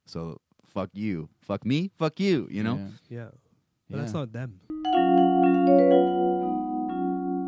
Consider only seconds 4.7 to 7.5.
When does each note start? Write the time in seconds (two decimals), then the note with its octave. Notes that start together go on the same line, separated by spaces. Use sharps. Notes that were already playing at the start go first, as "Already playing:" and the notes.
Already playing: D#4
4.85 F#5
4.93 F#3 C#4 F4 F5
5.18 F#5
5.43 F#3 C#4 F4
5.54 F5
5.67 C#5
5.79 B4
5.91 F#3 B3 F4 F#5
6.07 F#5
6.40 G#3 B3 D#4
6.89 F#3 C#4 F4